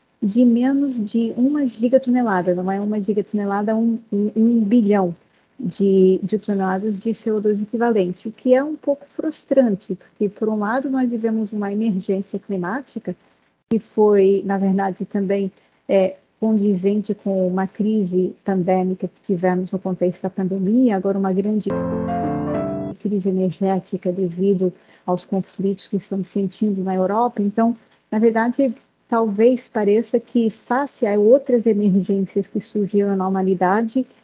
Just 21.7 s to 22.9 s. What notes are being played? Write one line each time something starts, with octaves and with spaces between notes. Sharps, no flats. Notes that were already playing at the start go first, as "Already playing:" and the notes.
Already playing: F2 A2 C5
A3
F5
D3
D5
C2 E5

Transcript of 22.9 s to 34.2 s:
crise energética devido aos conflitos que estamos sentindo na Europa. Então, na verdade, talvez pareça que, face a outras emergências que surgiram na humanidade,